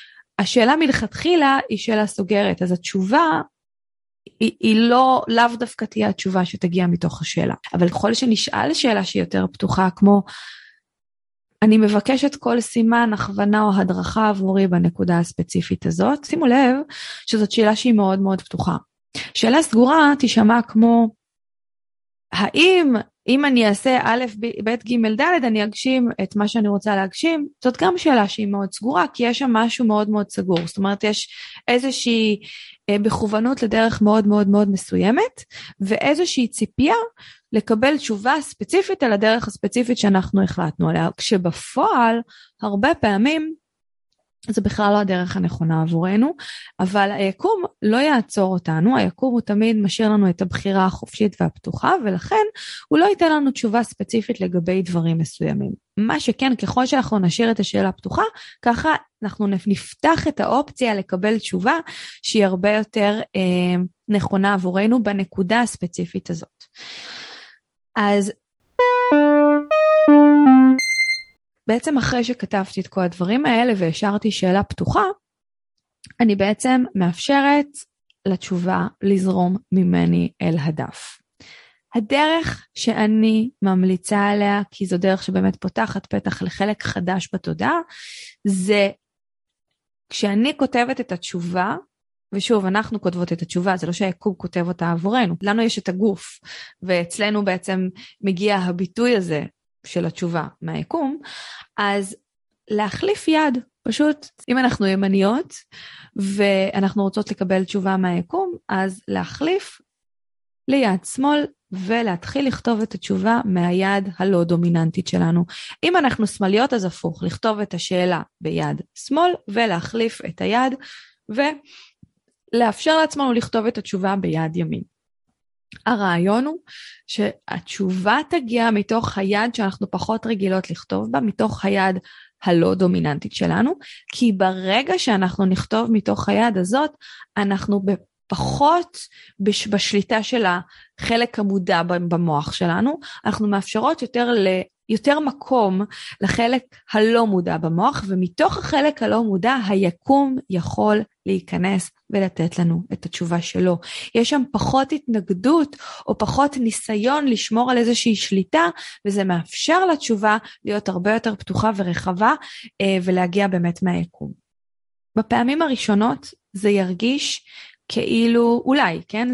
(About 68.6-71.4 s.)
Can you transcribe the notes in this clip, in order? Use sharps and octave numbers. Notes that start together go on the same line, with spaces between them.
B4
D4
D#5
D4
C4
C7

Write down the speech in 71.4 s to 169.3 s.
בעצם אחרי שכתבתי את כל הדברים האלה והשארתי שאלה פתוחה, אני בעצם מאפשרת לתשובה לזרום ממני אל הדף. הדרך שאני ממליצה עליה, כי זו דרך שבאמת פותחת פתח לחלק חדש בתודעה, זה כשאני כותבת את התשובה, ושוב, אנחנו כותבות את התשובה, זה לא שהיקום כותב אותה עבורנו. לנו יש את הגוף, ואצלנו בעצם מגיע הביטוי הזה של התשובה מהיקום, אז להחליף יד, פשוט אם אנחנו ימניות ואנחנו רוצות לקבל תשובה מהיקום, אז להחליף ליד שמאל ולהתחיל לכתוב את התשובה מהיד הלא דומיננטית שלנו. אם אנחנו שמאליות אז הפוך, לכתוב את השאלה ביד שמאל ולהחליף את היד ולאפשר לעצמנו לכתוב את התשובה ביד ימין. הרעיון הוא שהתשובה תגיע מתוך היד שאנחנו פחות רגילות לכתוב בה, מתוך היד הלא דומיננטית שלנו, כי ברגע שאנחנו נכתוב מתוך היד הזאת, אנחנו פחות בשליטה של החלק המודע במוח שלנו, אנחנו מאפשרות יותר ל... יותר מקום לחלק הלא מודע במוח, ומתוך החלק הלא מודע היקום יכול להיכנס ולתת לנו את התשובה שלו. יש שם פחות התנגדות או פחות ניסיון לשמור על איזושהי שליטה, וזה מאפשר לתשובה להיות הרבה יותר פתוחה ורחבה אה, ולהגיע באמת מהיקום. בפעמים הראשונות זה ירגיש כאילו, אולי, כן?